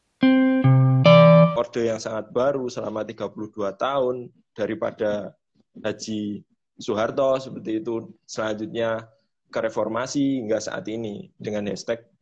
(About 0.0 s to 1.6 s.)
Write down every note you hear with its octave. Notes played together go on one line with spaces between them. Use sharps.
C4
C3
E3 D5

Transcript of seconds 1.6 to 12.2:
orde yang sangat baru selama 32 tahun daripada Haji Soeharto seperti itu. Selanjutnya ke reformasi hingga saat ini dengan hashtag